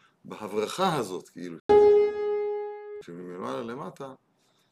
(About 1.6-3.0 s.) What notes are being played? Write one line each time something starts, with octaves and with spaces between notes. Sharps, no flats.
G#4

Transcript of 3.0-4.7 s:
שמלמעלה למטה,